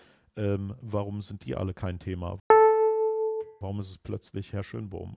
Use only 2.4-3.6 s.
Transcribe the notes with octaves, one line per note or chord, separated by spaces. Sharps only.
A4